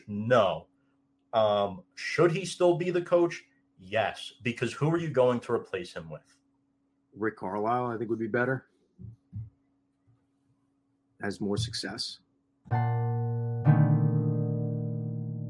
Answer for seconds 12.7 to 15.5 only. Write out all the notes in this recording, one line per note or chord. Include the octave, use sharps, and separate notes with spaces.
A#2 F#5 A5 C7
A#2 D3 D#3 A3 B3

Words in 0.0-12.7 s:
No. Um, should he still be the coach? Yes, because who are you going to replace him with? Rick Carlisle, I think, would be better. Has more success.